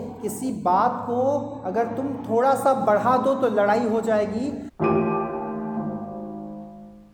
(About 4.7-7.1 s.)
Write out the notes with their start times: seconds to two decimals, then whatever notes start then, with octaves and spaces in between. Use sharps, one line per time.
4.80 A1 D#2 F4 G4 D6 D#7
5.77 G#1